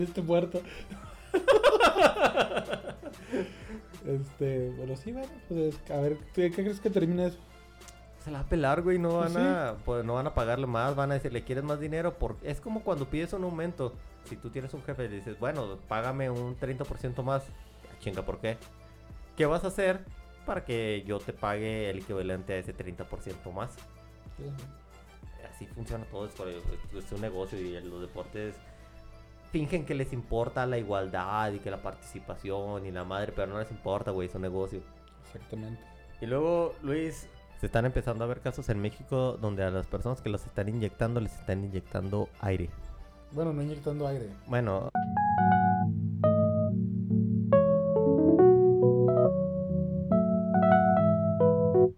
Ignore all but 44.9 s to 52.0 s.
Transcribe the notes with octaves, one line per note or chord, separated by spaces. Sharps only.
G#2 F#3 A3 F#5
G#5
G#2 F#3 A3 F#5
F#5
G#2 E3 A3
G#2 E3 A3 D#5
A2 F#3 A3
A2 F#3 A3
F#2 E3 G#3 C#5
F#2 E3 G#3 A4
C#4
D#4
E4
B2 F#3 A3 F#4
B2 F#3 A3 B4
E5
D#5
E2 D#3 F#3 C#5
E2 D#3 F#3
G#2 F#3 A3 E5
G#2 F#3 A3 F#5
E5
F#5
G#2 E3 G#3 E5
G#2 E3 G#3 B4
F#4